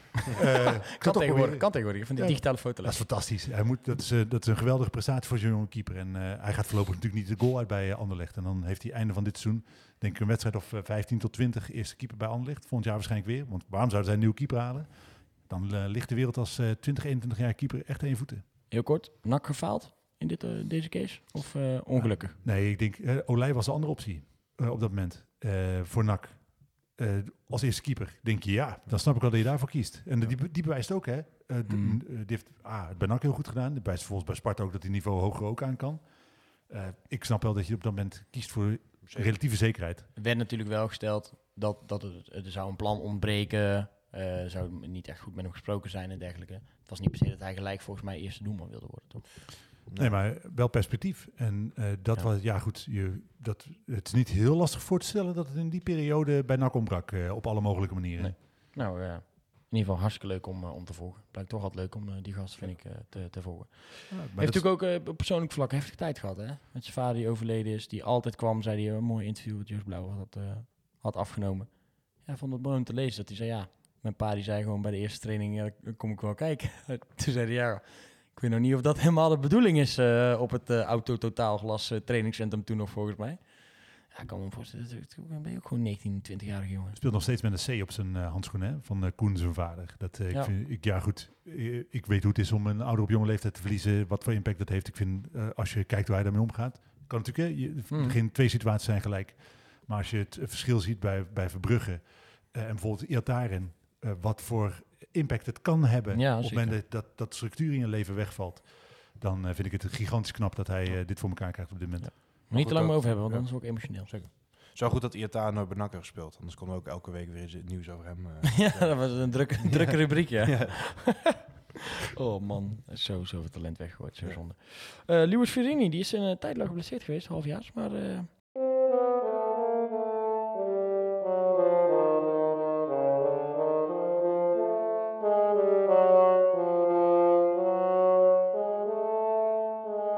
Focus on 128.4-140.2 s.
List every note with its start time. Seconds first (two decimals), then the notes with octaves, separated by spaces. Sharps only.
128.56 C4
128.89 B3
129.22 A3
129.55 A#3
129.89 A3
130.56 G3
131.23 F#3
131.55 F3
131.88 D#3
132.22 D#3
132.55 D#3
132.88 C#3
133.21 D3
133.55 D#3
133.88 F3
134.22 F3
134.55 A3
135.22 G#3
135.55 G3
135.88 F#3
136.54 F3
136.87 F3
137.55 F#3
138.54 G#3
138.87 A3
139.86 G#3